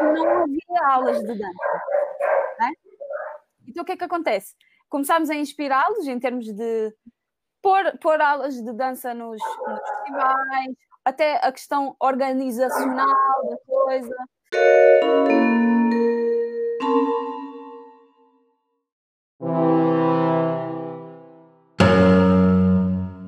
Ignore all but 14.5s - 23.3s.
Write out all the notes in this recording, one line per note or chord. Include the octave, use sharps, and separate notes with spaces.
F#4 A4 A#4 C#5 D#5 F5
C#4 E4 B5
A#3 A4
A#4
C4 C#4 A#4 A5 B5
C3 E3
F#2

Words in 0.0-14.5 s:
E não havia aulas de dança. Então o que é que acontece? Começámos a inspirá-los em termos de pôr, pôr aulas de dança nos, nos festivais, até a questão organizacional da coisa,